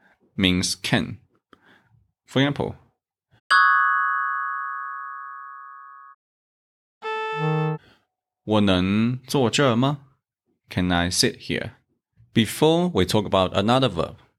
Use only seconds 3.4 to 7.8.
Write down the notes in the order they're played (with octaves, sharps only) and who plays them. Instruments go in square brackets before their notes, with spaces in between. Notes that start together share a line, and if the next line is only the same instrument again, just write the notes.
[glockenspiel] C#6 D#6 E6 F#6 G#6 F#7
[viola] A4
[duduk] D#3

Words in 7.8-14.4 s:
我能坐这儿吗? Can I sit here? Before we talk about another verb,